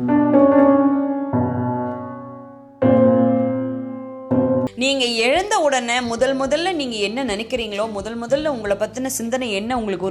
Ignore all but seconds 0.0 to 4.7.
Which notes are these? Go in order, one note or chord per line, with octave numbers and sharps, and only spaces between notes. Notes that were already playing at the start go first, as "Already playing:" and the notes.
Already playing: B2
D4
C#4
D4
C#4
B2
A#2 C4
B2 C4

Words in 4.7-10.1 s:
நீங்கள் எழுந்த உடனே முதல் முதல்ல நீங்கள் என்ன நினைக்கிறீங்களோ முதல் முதல்ல உங்களை பற்றின சிந்தனை என்ன உங்களுக்கு